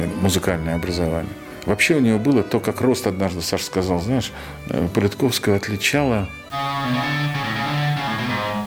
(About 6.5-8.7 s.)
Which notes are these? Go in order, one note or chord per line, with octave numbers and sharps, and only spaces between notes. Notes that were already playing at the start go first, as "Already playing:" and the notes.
Already playing: C#3
B2
C#3
D3
C#3
A2
C#3
D3
C#3
A2
B2
G#2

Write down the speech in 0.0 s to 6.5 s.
музыкальное образование. Вообще у нее было то, как рост однажды, Саша сказал, знаешь, э, Политковского отличало